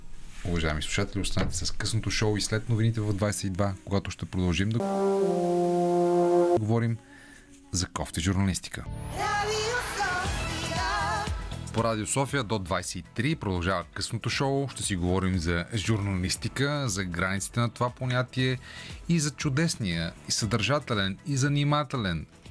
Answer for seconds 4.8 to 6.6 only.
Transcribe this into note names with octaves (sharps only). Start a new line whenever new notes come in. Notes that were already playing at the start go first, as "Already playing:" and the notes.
Already playing: G3
F3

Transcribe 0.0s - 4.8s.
уважаеми слушатели, останете с късното шоу и след новините в 22, когато ще продължим да